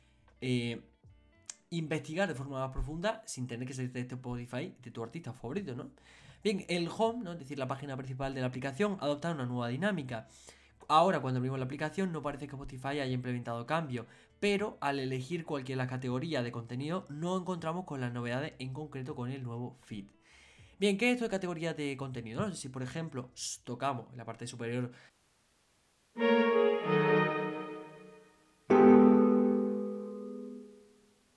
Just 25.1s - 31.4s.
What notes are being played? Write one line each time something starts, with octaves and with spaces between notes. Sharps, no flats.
A3 A#3 A#4 C#5
G#4
D#3 F#3 D#4 A4 D#5
G#3 B3 G4 A4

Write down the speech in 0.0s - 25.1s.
eh, investigar de forma más profunda sin tener que salir de este Spotify de tu artista favorito, ¿no? Bien, el home, ¿no? es decir, la página principal de la aplicación, adopta una nueva dinámica. Ahora, cuando abrimos la aplicación, no parece que Spotify haya implementado cambio, pero al elegir cualquier categoría de contenido, no encontramos con las novedades, en concreto con el nuevo feed. Bien, ¿qué es esto de categoría de contenido? Si, por ejemplo, tocamos en la parte superior,